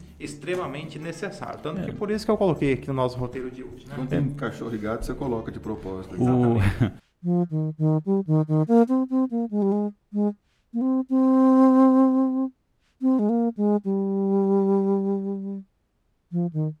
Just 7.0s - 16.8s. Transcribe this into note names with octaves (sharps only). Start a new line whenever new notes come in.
F3
D#3
D#3
G3
D#3
D#3
A#3
C4
C4
A#3
G#3
G3
G#3
G#3
A#3
C4
C4
C4
G#3
A#3
G#3
G3
F3
D#3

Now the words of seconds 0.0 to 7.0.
extremamente necessário. Tanto que por isso que eu coloquei aqui no nosso roteiro de hoje, né? Quando tem cachorro e gato, você coloca de propósito. O,